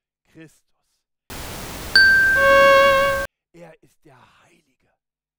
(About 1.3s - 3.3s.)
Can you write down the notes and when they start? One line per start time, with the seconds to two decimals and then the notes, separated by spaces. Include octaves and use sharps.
1.96 G6
2.39 C#5